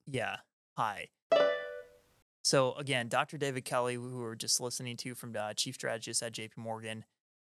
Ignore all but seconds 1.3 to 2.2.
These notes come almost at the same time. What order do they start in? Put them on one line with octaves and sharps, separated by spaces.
E5 D5 B4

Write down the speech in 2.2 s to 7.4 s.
So again, Dr. David Kelly, who we are just listening to from the chief strategist at J.P. Morgan,